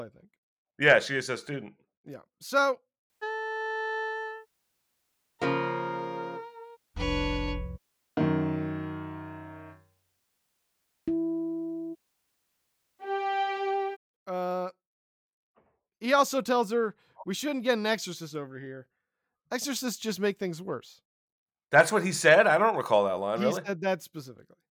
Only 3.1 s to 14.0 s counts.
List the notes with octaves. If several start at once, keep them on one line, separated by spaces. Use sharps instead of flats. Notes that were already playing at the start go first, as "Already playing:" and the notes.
A4
C#3 F3 A#3 A#4
F1 C2 F2 D4 B4 C#5
F#2 D#3
E4
G4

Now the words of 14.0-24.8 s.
uh, he also tells her we shouldn't get an exorcist over here. Exorcists just make things worse. That's what he said? I don't recall that line, He really. said that specifically